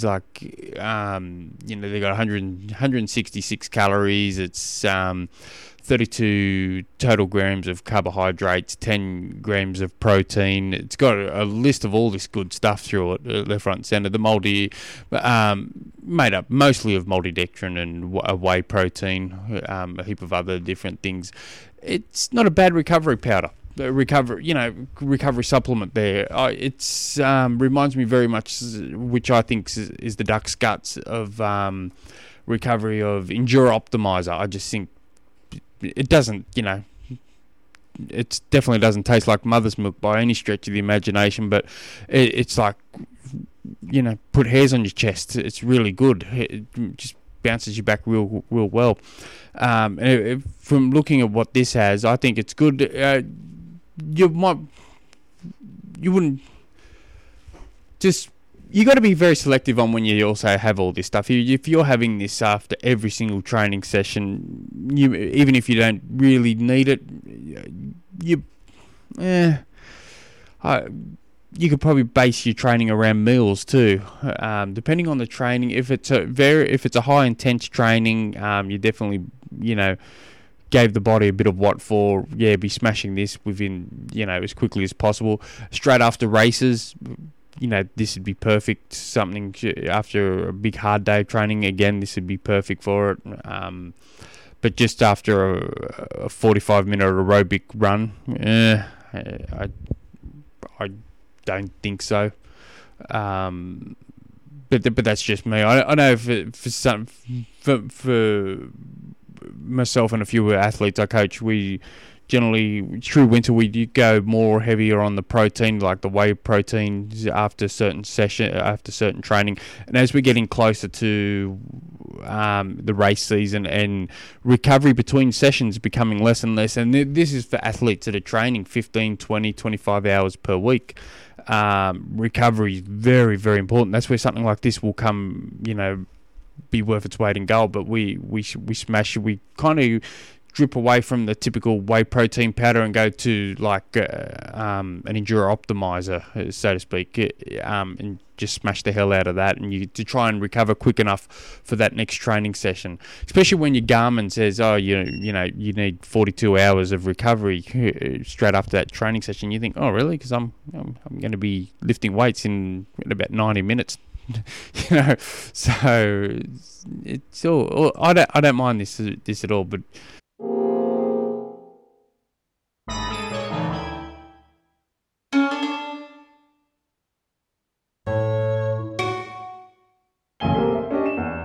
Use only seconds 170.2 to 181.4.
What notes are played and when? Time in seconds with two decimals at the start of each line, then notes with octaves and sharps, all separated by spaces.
170.42 C3 F3 A#3 B3 G4 G#4
172.87 G1 G#2 A3 B5 D#6 A#6
173.08 G#3 A4 D#7
173.31 A#2 G#3 C#5
173.50 A#2 D3 E3 A3 D#4
173.69 D2 E4 G5 G#6
175.33 C#4
175.51 D4
175.63 D4
178.07 A2 C#5
178.99 F#4
180.40 B1 A#2 C#3 G#5 G7
180.54 A3 A#3 C4 G4 A4 A#4
180.75 E5
180.91 C#4 D4 G4 D#5
181.06 E7
181.17 E2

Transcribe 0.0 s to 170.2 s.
like um, you know they got 100, 166 calories it's um, 32 total grams of carbohydrates, 10 grams of protein. It's got a, list of all this good stuff through it, uh, left, front, and centre. The multi, um, made up mostly of maltodextrin and whey protein, um, a heap of other different things. It's not a bad recovery powder. Recovery, you know, recovery supplement. There, uh, it's um, reminds me very much, which I think is, the duck's guts of um, recovery of Endura Optimizer. I just think it doesn't, you know, it definitely doesn't taste like mother's milk by any stretch of the imagination, but it, it's like, you know, put hairs on your chest. It's really good. It just bounces you back real, real well. Um, from looking at what this has, I think it's good. Uh, you might, you wouldn't just you got to be very selective on when you also have all this stuff. If you're having this after every single training session, you even if you don't really need it, you, eh, I, you could probably base your training around meals too. Um, depending on the training, if it's a very if it's a high intense training, um, you definitely you know gave the body a bit of what for. Yeah, be smashing this within you know as quickly as possible. Straight after races, you know, this would be perfect. Something after a big hard day of training, again, this would be perfect for it. Um, but just after a, a 45 minute aerobic run, eh, I, I don't think so. Um, but but that's just me. I, I know for for some for, for myself and a few athletes I coach, we generally through winter we do go more heavier on the protein like the whey proteins after certain session after certain training. And as we're getting closer to um, the race season and recovery between sessions becoming less and less and th- this is for athletes that are training 15 20 25 hours per week um, recovery is very very important. That's where something like this will come you know be worth its weight in gold. But we we we smash we kind of drip away from the typical whey protein powder and go to like uh, um, an Endura Optimizer, so to speak, uh, um, and just smash the hell out of that, and you to try and recover quick enough for that next training session. Especially when your Garmin says, "Oh, you you know you need 42 hours of recovery straight after that training session." You think, "Oh, really? Because I'm I'm, I'm going to be lifting weights in, in about 90 minutes." you know, so it's all. I don't I don't mind this this at all, but